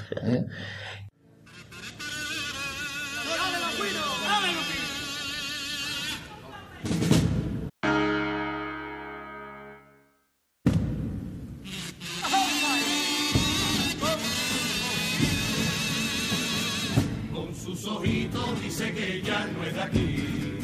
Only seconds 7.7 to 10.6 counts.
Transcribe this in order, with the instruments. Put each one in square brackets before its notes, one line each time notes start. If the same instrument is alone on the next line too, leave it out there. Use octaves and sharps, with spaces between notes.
[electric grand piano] C#2 D#4 G#4 A#5 F6